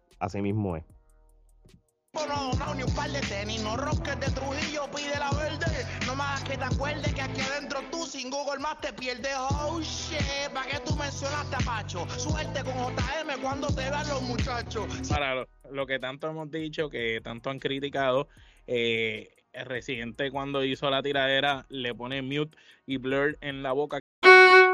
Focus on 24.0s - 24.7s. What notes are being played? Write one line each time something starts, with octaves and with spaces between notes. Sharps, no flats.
F#4